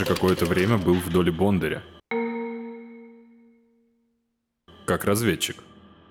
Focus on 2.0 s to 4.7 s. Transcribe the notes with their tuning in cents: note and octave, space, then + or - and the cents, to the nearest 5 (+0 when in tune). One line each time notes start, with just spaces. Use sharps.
A#3 +0 A#4 -15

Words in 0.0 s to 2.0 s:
какое-то время был в доле Бондаря,